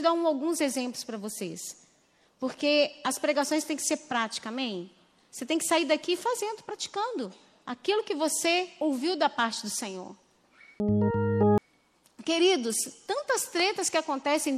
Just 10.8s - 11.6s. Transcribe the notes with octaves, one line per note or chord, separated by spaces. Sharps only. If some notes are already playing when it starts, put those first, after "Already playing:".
Already playing: G#3
G#2
A#4
G#2
G#3 G#4